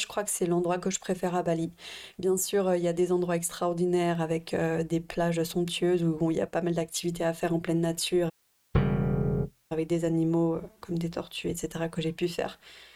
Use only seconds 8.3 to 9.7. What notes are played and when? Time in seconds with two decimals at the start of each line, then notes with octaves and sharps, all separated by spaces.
8.75 E1 C#3 G3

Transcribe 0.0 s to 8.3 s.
je crois que c'est l'endroit que je préfère à Bali. Bien sûr, il y a des endroits extraordinaires avec des plages somptueuses où il y a pas mal d'activités à faire en pleine nature